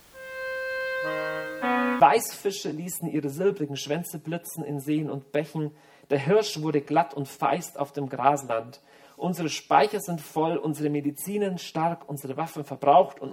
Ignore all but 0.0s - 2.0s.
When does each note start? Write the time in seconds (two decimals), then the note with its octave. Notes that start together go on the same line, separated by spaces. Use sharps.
0.16 C5
1.03 D#3
1.62 B3 C#4